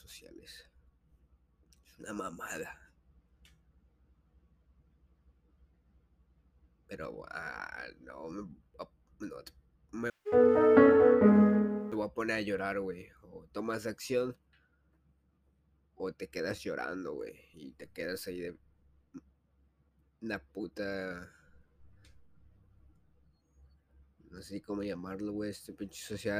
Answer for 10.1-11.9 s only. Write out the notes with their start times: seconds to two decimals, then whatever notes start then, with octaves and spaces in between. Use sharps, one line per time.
10.25 G#4
10.32 B3 A4
10.55 D#4
10.77 C#4
11.00 B3
11.21 G#3 G#4